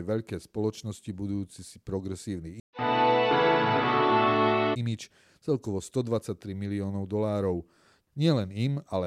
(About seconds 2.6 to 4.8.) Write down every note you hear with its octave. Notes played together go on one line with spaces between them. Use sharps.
B2 D3 A3 E4 B4 F#5 A5
C#3 E3
A2
B2
C#3
B2 D3 D4 F#4 A4 E5
A2